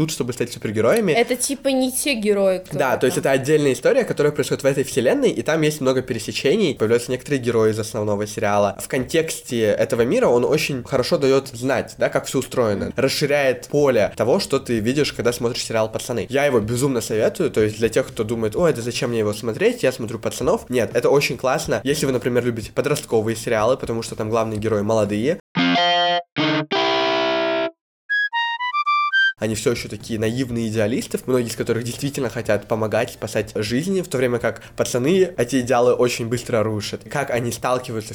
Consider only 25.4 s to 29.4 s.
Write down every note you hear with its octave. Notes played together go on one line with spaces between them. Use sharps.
F3 C4
C5 F5
D3 D#4
E4 G4
G#6
A#5
B5
D6
D6
G6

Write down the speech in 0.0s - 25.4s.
чтобы стать супергероями. Это типа не те герои, кто Да, то есть это отдельная история, которая происходит в этой вселенной, и там есть много пересечений, появляются некоторые герои из основного сериала. В контексте этого мира он очень хорошо дает знать, да, как все устроено, расширяет поле того, что ты видишь, когда смотришь сериал «Пацаны». Я его безумно советую, то есть для тех, кто думает, о, это зачем мне его смотреть, я смотрю «Пацанов». Нет, это очень классно, если вы, например, любите подростковые сериалы, потому что там главные герои молодые,